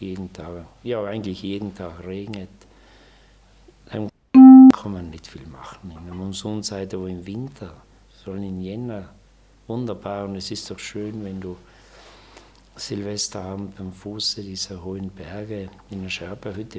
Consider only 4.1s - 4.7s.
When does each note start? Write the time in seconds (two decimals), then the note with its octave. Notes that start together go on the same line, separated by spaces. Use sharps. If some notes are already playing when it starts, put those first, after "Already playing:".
4.35 C4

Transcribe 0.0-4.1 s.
jeden Tag, ja eigentlich jeden Tag regnet, dann